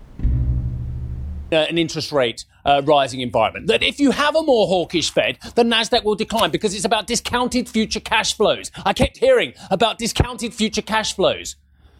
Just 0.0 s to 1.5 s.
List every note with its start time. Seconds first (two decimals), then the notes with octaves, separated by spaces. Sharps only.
0.19 D1 B1